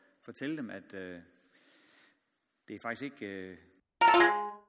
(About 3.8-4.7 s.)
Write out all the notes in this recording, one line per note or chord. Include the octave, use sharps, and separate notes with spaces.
A#4
A4
F4
G#3